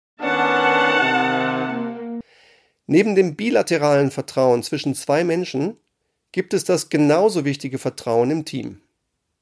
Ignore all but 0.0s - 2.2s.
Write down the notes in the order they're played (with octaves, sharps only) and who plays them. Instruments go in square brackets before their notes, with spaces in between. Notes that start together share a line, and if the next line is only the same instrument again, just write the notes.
[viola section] D#3 F#5 A5 [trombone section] B3 C#4 D4
[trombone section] C3
[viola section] A#3